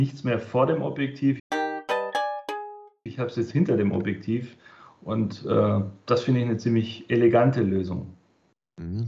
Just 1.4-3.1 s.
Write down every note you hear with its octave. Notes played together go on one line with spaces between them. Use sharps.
D#3 G4
G3 B4 D#5 A5
D5 G#5
G#4